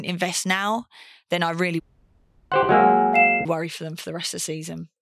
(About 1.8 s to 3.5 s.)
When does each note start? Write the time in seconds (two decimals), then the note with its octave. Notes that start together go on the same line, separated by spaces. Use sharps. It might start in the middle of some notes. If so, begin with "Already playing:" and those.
2.52 G4 C5 F#5 C6
2.69 F#3 G#3 A#3 F#5 G#5 E6
3.13 F5 C7 E7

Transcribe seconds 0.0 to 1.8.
invest now, then I really